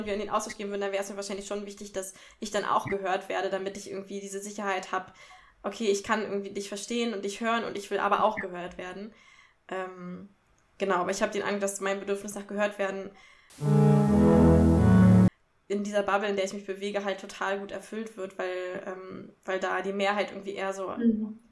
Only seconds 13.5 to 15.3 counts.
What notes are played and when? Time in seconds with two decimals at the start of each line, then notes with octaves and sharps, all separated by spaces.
13.61 D3 G#3
14.09 E2 G#3
14.74 A2 F#3